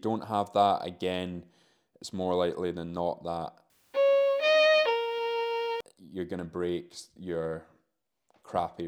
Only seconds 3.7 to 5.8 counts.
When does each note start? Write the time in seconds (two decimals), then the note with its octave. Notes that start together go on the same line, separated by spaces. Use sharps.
3.95 C#5
4.42 D#5
4.88 A#4